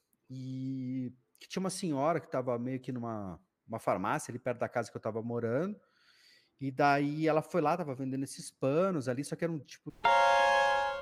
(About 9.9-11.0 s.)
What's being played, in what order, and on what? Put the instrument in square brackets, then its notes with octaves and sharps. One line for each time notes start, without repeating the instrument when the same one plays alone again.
[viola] C5 C#5 [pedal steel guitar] F5 [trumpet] G#5 [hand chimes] A#5